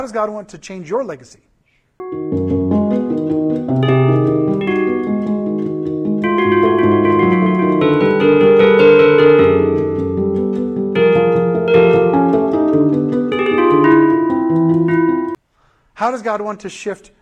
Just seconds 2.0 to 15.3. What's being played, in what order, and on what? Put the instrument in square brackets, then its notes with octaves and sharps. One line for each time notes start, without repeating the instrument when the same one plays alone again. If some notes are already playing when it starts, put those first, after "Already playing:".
Already playing: [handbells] F#4
[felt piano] D#3
F#2
F#2
G#3
B3
D#3
D#3
B3
C3
[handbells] G#4
[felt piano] C3 [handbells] G4
[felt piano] D#3
D#3
G3
[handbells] G4
[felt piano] D#4 [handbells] F#4
[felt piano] B3
G#3
G#3
D#3
D#3
D#3
G#3
[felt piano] A3 [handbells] F4
[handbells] F#4
[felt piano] G#2
[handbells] F4
[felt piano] A3 [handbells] F#4
[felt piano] G#2 [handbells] F4
[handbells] F#4
[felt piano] D#3 [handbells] F4
[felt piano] F#3 [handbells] F#4
[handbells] F4
[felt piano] A3 [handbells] F#4
[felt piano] D#3 [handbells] F4
[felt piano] D3 [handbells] A4 B4
[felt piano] G3 [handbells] A4 B4
[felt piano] D3 [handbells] G#4 A#4
[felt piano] G3 [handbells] G#4 A#4
[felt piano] G3 [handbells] A4 B4
[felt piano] D3 [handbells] A#4 C5
[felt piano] D3 [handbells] A4 B4
[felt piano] D3 [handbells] G#4 A#4
[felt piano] F#2 [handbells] G4 A4
[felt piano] D#3
F#2
F#2
G3
B3
B3
G3
[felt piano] F3 [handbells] G#4 A#4
[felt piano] F3
F3
A3
[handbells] A#4
[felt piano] F3 [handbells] G4 A4
[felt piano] F3
C#4
A3
D#4
D3
B3
B3
[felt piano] B3 [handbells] G#4
[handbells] G4
[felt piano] D#4 [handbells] G#4
[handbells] F4
[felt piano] D3
[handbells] E4
[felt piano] D#4
F4
C4
E3
F4
[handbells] E4 [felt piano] F4
[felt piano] C4